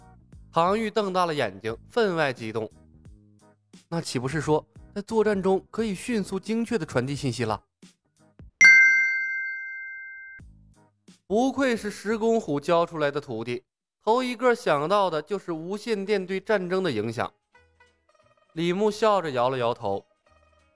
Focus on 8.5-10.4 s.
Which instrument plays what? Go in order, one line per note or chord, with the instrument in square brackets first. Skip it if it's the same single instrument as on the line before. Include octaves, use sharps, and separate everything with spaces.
[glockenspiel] G6 C7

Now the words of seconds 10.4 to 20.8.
不愧是石公虎教出来的徒弟，头一个想到的就是无线电对战争的影响。李牧笑着摇了摇头。